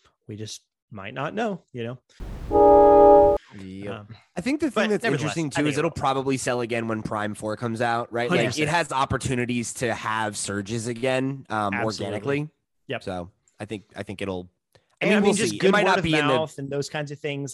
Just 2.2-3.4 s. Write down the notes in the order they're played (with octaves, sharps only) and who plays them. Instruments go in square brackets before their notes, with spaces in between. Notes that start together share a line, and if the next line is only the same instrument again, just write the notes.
[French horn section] D4 E4 G#4 A#4 D5